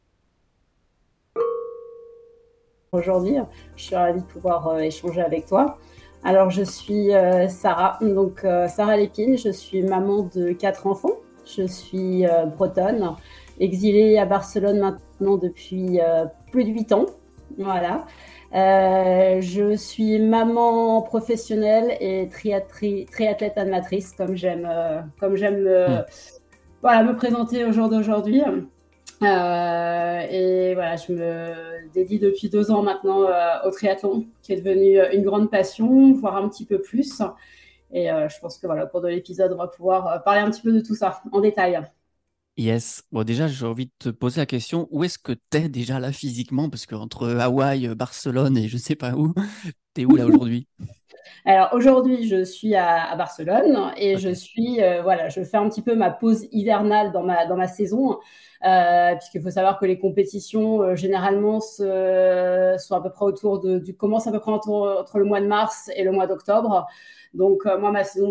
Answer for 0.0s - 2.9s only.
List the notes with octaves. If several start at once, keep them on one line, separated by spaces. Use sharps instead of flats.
G#4 A#4 B4 C#6